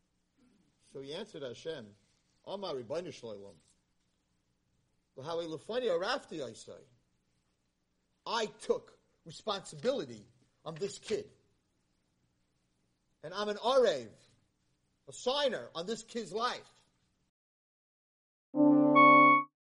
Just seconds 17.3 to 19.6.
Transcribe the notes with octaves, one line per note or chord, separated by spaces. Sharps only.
D3 C4 D4
C#6